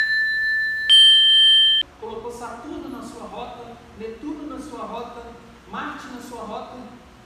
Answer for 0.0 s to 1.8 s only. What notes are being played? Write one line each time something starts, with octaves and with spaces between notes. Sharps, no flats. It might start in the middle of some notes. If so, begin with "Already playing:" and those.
Already playing: A6
G7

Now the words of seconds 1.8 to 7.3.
colocou Saturno na sua rota, Netuno na sua rota, Marte na sua rota,